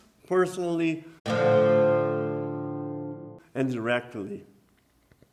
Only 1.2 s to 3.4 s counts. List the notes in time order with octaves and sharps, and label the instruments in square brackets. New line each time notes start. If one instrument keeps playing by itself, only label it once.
[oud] A2 D3 F3